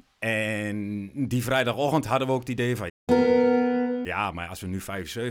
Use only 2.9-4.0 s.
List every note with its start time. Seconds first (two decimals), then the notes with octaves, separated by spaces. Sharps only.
3.09 B3 A#4